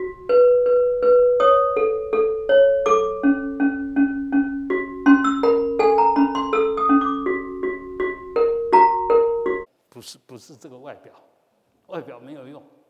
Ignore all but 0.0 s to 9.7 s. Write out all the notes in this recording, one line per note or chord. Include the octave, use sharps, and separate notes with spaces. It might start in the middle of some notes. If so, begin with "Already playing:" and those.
Already playing: F#4
B4
B4
B4
C#5 D#6
A4
A4
C#5
A4 D6
C#4
C#4
C#4
C#4
F#4
C#4 C6
E6
A#4 B5
A4 G#5
A#5
C#4 B5
C6
A4 E6
D#6
C#4
D6
F#4
F#4
F#4
A#4
F#4 A#5
A#4
F#4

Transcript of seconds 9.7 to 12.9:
不是，不是这个外表，外表没有用。